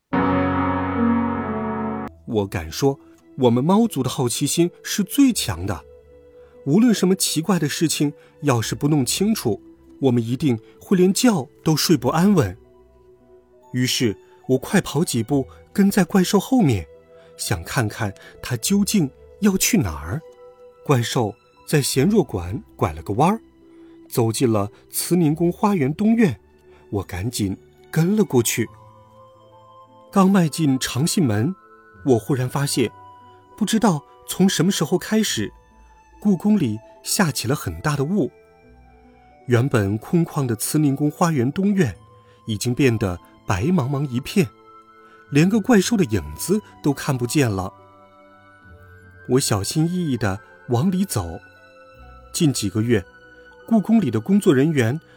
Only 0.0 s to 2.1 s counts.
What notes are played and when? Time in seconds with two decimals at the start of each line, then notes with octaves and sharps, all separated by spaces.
0.13 F#2 C#3 F#3 B3 C#4
0.54 C4
0.95 A#3
1.35 A3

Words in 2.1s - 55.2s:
我敢说，我们猫族的好奇心是最强的。无论什么奇怪的事情，要是不弄清楚，我们一定会连觉都睡不安稳。于是我快跑几步，跟在怪兽后面，想看看它究竟要去哪儿。怪兽在贤若馆拐了个弯儿，走进了慈宁宫花园东院。我赶紧跟了过去。刚迈进长信门，我忽然发现，不知道从什么时候开始，故宫里下起了很大的雾。原本空旷的慈宁宫花园东院，已经变得白茫茫一片，连个怪兽的影子都看不见了。我小心翼翼地。往里走，近几个月，故宫里的工作人员